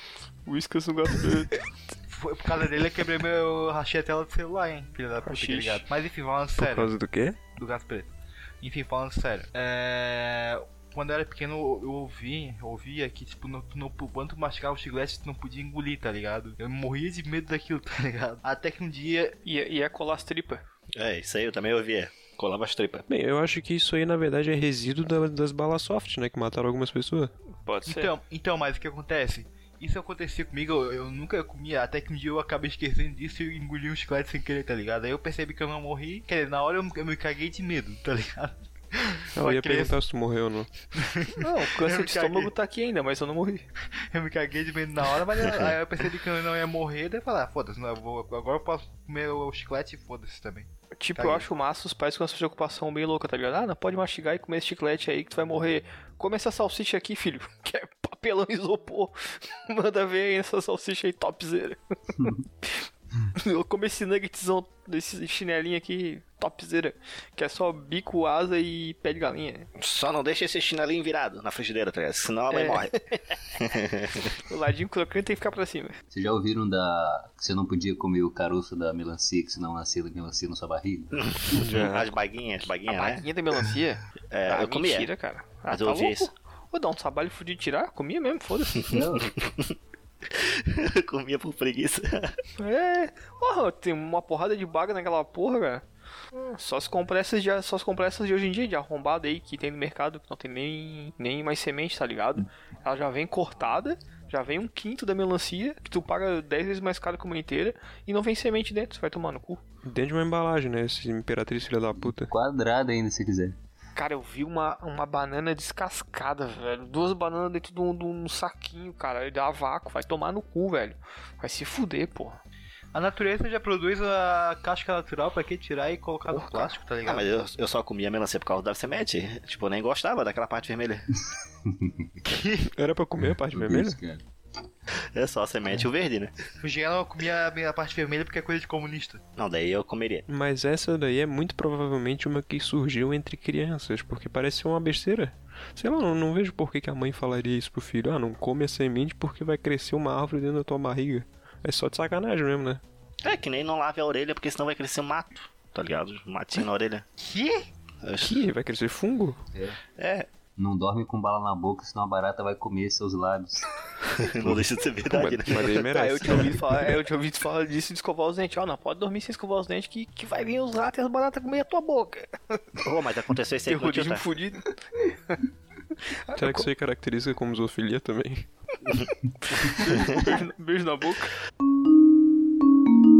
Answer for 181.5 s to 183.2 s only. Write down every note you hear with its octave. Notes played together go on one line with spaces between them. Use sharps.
C#4
D#4
C#4
A#3
D#4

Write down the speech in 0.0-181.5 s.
Whiskas no gato preto. Foi por causa dele eu quebrei meu... eu rachei a tela do celular, hein, filho da puta, aquele gato. Mas enfim, falando Por sério, causa do quê? do gato preto. Enfim, falando sério, é... Quando eu era pequeno, eu ouvi, eu ouvia que, tipo, não, tu não, quando tu mastigava o chiclete, tu não podia engolir, tá ligado? Eu morria de medo daquilo, tá ligado? Até que um dia Ia, ia colar as tripas. É, isso aí eu também ouvia. Colava as tripas. Bem, eu acho que isso aí na verdade é resíduo da- das balas soft, né? Que mataram algumas pessoas. Pode ser. Então, então, mas o que acontece? Isso acontecia comigo, eu, eu nunca comia, até que um dia eu acabei esquecendo disso e engoli um chiclete sem querer, tá ligado? Aí eu percebi que eu não morri, quer dizer, na hora eu, eu me caguei de medo, tá ligado? Eu ia criança- perguntar se tu morreu ou não. Não, o câncer de estômago caguei. tá aqui ainda, mas eu não morri. Eu me caguei de medo na hora, mas aí eu percebi que eu não ia morrer, daí eu falei, ah, foda-se, agora eu posso comer o chiclete e foda-se também. Tipo, Tá eu aí. acho massa os pais com essa preocupação bem louca, tá ligado? Ah, não pode mastigar e comer esse chiclete aí que tu vai morrer. Come essa salsicha aqui, filho. Que é papelão isopor. Manda ver aí essa salsicha aí topzera. eu come esse nuggetzão desse chinelinho aqui, topzera. Que é só bico, asa e pé de galinha. Só não deixa esse chinelinho virado na frigideira, tá? Senão a mãe É. morre. O ladinho crocante tem que ficar pra cima. Vocês já ouviram da. que você não podia comer o caroço da melancia, que senão nascia melancia na sua barriga? As baguinhas, A baguinhas, né? baguinha da melancia? É, ah, eu comia. mentira, cara. Ah, Mas tá eu ouvi louco? isso. Vou dar um trabalho fudido de tirar? Comia mesmo, foda-se. Não. Comia por preguiça. É, porra, tem uma porrada de baga naquela porra, cara. Hum, Só as compressas de, só as compressas de hoje em dia, de arrombada aí que tem no mercado, que não tem nem, nem mais semente, tá ligado? Ela já vem cortada, já vem um quinto da melancia, que tu paga 10 vezes mais caro que uma inteira, e não vem semente dentro, você vai tomar no cu. Dentro de uma embalagem, né? Esse Imperatriz filha da puta. Quadrada ainda, se quiser. Cara, eu vi uma, uma banana descascada, velho. Duas bananas dentro de um, de um saquinho, cara. Ele dá vácuo, vai tomar no cu, velho. Vai se fuder, porra. A natureza já produz a casca natural pra que tirar e colocar no Porra, plástico, tá Ah, ligado? mas eu, eu só comia melancia por causa da semente. Tipo, eu nem gostava daquela parte vermelha. Era pra comer a parte Tudo vermelha? isso, cara. É só a semente e o verde, né? O Gelo comia a parte vermelha porque é coisa de comunista. Não, daí eu comeria. Mas essa daí é muito provavelmente uma que surgiu entre crianças, porque parece ser uma besteira. Sei lá, não, não vejo por que, que a mãe falaria isso pro filho. Ah, não come a semente porque vai crescer uma árvore dentro da tua barriga. É só de sacanagem mesmo, né? É que nem não lave a orelha, porque senão vai crescer um mato, tá ligado? Um matinho na orelha. Que? Que? Vai crescer fungo? É, Não dorme com bala na boca, senão a barata vai comer seus lábios. não deixa de ser verdade, né? Mas, mas ele Ah, eu merece. tinha ouvido falar, eu tinha ouvido falar disso de escovar os dentes. Ó, não pode dormir sem escovar os dentes que, que vai vir os ratos e as baratas comer a tua boca. Ô, mas aconteceu isso aí com o tá? fudido. Será que isso aí caracteriza como zoofilia também? Beijo, beijo na boca.